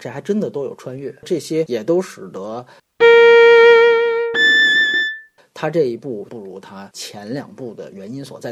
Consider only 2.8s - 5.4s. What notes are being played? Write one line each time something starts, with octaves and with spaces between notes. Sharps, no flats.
A#4
A6